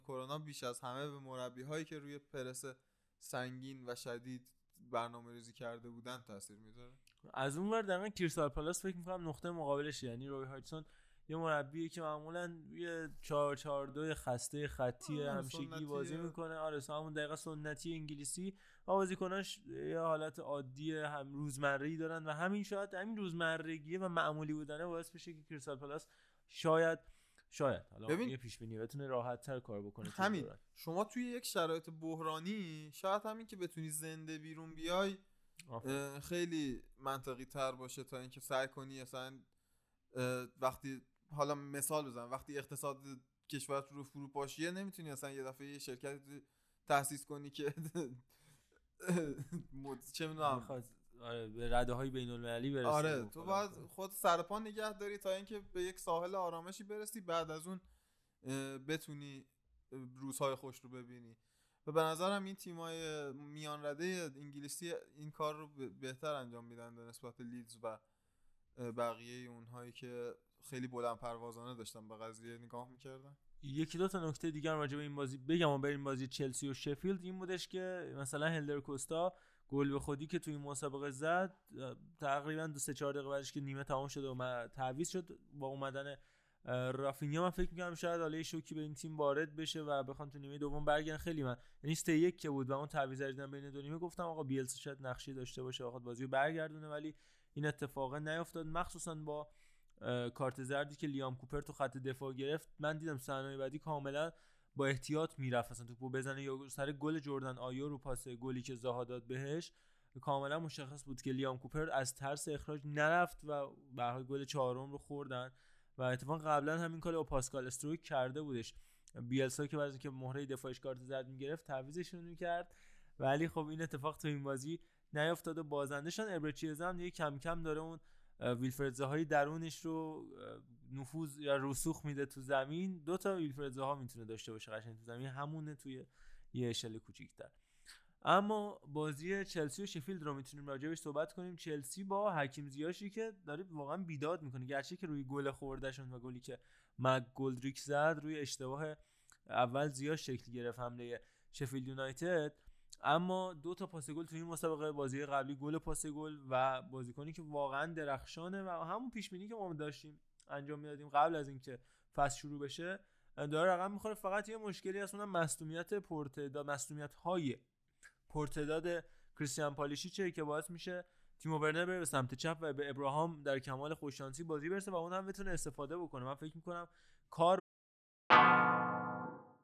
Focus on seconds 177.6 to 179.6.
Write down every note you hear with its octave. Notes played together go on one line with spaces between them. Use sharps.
G#2 B2 D3 F3 B3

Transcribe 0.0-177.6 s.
کرونا بیش از همه به مربی هایی که روی پرس سنگین و شدید برنامه ریزی کرده بودن تاثیر می‌ذاره. از اون ور دقیقا کریستال پالاس فکر می‌کنم نقطه مقابلش یعنی روی هایتسون یه مربیه که معمولا یه 4 4 2 خسته خطی سنتیه. بازی می‌کنه. آره همون دقیقا سنتی انگلیسی. و بازیکناش یه حالت عادی هم روزمره‌ای دارن و همین شاید همین روزمرگی و معمولی بودنه باعث بشه که کریستال پالاس شاید شاید. حالا ببین- یه پیش بینی بتونه راحت تر کار بکنه همین. دوران. شما توی یک شرایط بحرانی شاید همین که بتونی زنده بیرون بیای خیلی منطقی تر باشه تا اینکه سعی کنی اه، وقتی حالا مثال بزنم. وقتی اقتصاد کشور رو فروپاشیه نمی‌تونی اصلا یه دفعه یه شرکت تاسیس کنی که چه می‌دونم. آره به رده های بین المللی برسه آره تو باید خود سرپا نگه داری تا اینکه به یک ساحل آرامشی برسی بعد از اون بتونی روزهای خوش رو ببینی. و به نظرم این تیمای میان رده انگلیسی این کار رو بهتر انجام میدن به نسبت لیدز و بقیه اونهایی که خیلی بلند پروازانه داشتن به قضیه نگاه می‌کردن. یکی دو تا نکته دیگر راجع به این بازی بگم و بریم بازی چلسی و شفیلد. این بودش که مثلا هلدر کوستا گل به خودی که توی مسابقه زد تقریبا دو سه چهار دقیقه بعدش که نیمه تمام شده و تعویض شد با اومدن رافینیا. من فکر می‌کنم شاید یه شوکی به این تیم وارد بشه و بخوان تو نیمه دوم برگردن. خیلی من یعنی سه یک که بود و اون تعویض دیدم بین دو نیمه گفتم آقا بیلسا شاید نقشی داشته باشه بخواد بازی رو برگردونه ولی این اتفاق نیفتاد. مخصوصا با کارت زردی که لیام کوپر تو خط دفاع گرفت من دیدم صحنه بعدی کاملا با احتیاط می‌رفت. اصلا توپو بزنه یا سر گل جردن آیو رو پاس گلی که زاها داد بهش کاملا مشخص بود که لیام کوپر از ترس اخراج نرفت و به گل چهارم رو خوردن و اتفاقا قبلا همین کار با پاسکال استرویک کرده بودش. بیلسا که بعد اینکه مهره دفاعش کارت زرد می‌گرفت تعویضشون می‌کرد. ولی خب این اتفاق تو این بازی نیافتاد و بازنده شدن ابرچیز هم دیگه کم کم داره اون ویلفرد زاهای درونش رو نفوذ یا رسوخ میده تو زمین. دو تا ویلفرد زاها می‌تونه داشته باشه قشنگ تو زمین همونه توی یه اشل کوچیک‌تر. اما بازی چلسی و شفیلد رو می‌تونیم راجعش صحبت کنیم. چلسی با حکیم زیاشی که داره واقعا بیداد می‌کنه. گرچه که روی گل خوردهشون و گلی که مک گلدریک زد روی اشتباه اول زیاش شکل گرفت حمله شفیلد یونایتد. اما دو تا پاس گل تو این مسابقه بازی قبلی گل پاس گل و بازیکنی که واقعا درخشانه و همون پیش بینی که ما داشتیم انجام می‌دادیم قبل از اینکه فصل شروع بشه داره رقم می‌خوره. فقط یه مشکلی هست اونم مصدومیت پرتعداد مصدومیت های پرتعداد کریستیان پالیشیچه که باعث میشه تیمو ورنر بره به سمت چپ و به ابراهام در کمال خوششانسی بازی برسه و اون هم بتونه استفاده بکنه. من فکر می‌کنم کار